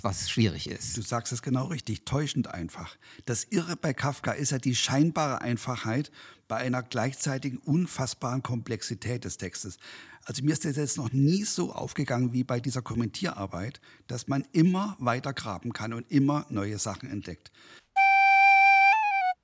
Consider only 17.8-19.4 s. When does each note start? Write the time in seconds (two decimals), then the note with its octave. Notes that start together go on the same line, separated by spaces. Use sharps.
17.96 G5
18.93 A5
19.03 G#5
19.11 G5
19.21 F#5